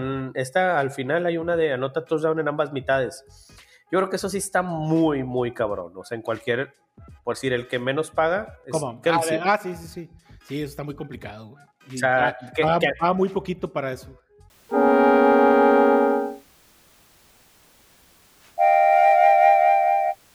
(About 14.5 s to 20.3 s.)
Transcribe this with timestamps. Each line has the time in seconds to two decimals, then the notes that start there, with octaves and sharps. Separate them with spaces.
14.73 A#3 B3 C#4 G#4 A#4 G5
18.57 D#5 F5 G5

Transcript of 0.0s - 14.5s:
esta al final hay una de anota touchdown en ambas mitades. Yo creo que eso sí está muy, muy cabrón. O sea, en cualquier, por decir, el que menos paga. Es ¿Cómo? Ah, ah, sí, sí, sí. Sí, eso está muy complicado, güey. O sea, que, paga, muy poquito para eso.